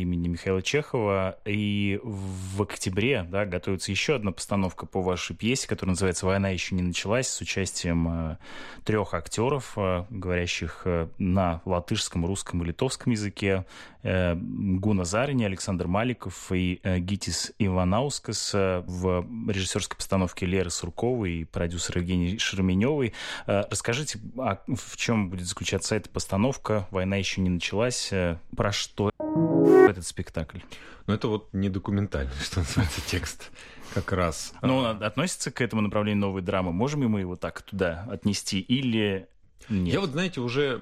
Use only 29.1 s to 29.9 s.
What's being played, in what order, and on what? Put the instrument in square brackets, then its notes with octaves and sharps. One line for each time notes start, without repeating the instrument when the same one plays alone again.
[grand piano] D#4
E3
C#3
[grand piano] E4 [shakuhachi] F#4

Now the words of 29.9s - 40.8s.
этот спектакль? Ну, это вот не документальный, что называется, текст как раз. Но он относится к этому направлению новой драмы. Можем ли мы его так туда отнести или нет? Я вот, знаете, уже